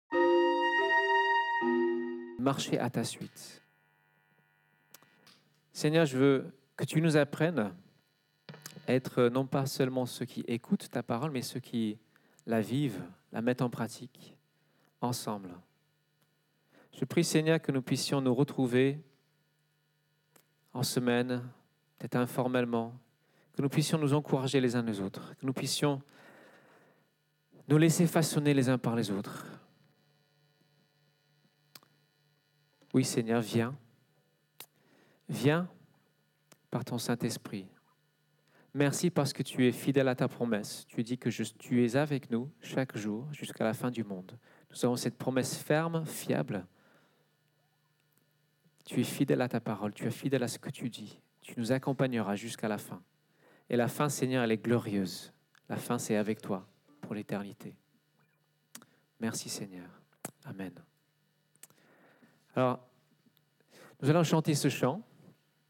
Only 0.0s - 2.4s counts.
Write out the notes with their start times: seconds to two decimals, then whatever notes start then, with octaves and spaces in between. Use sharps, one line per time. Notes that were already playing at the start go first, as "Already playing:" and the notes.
0.12 D4 F4 C5 A#5
0.78 G4 E5
1.61 B3 F4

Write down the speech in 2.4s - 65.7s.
marcher à ta suite. Seigneur, je veux que tu nous apprennes à être non pas seulement ceux qui écoutent ta parole, mais ceux qui la vivent, la mettent en pratique ensemble. Je prie, Seigneur, que nous puissions nous retrouver en semaine, peut-être informellement, que nous puissions nous encourager les uns les autres, que nous puissions nous laisser façonner les uns par les autres. Oui, Seigneur, viens. Viens par ton Saint-Esprit. Merci parce que tu es fidèle à ta promesse. Tu dis que tu es avec nous chaque jour jusqu'à la fin du monde. Nous avons cette promesse ferme, fiable. Tu es fidèle à ta parole, tu es fidèle à ce que tu dis. Tu nous accompagneras jusqu'à la fin. Et la fin, Seigneur, elle est glorieuse. La fin, c'est avec toi pour l'éternité. Merci, Seigneur. Amen. Alors, nous allons chanter ce chant.